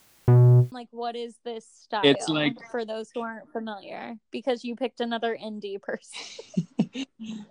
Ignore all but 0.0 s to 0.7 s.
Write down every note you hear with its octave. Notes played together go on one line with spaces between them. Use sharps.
B2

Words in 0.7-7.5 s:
Like, what is this style? It's like- for those who aren't familiar, because you picked another indie person.